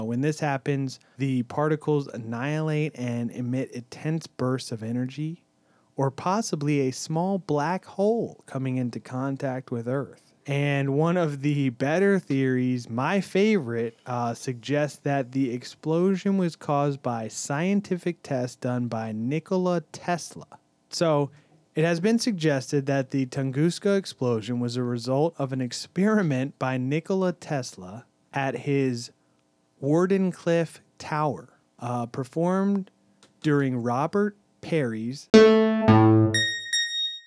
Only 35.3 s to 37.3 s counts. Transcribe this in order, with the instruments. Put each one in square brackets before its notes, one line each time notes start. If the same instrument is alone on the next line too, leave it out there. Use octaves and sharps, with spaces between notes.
[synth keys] A3
A2
A#6
A#6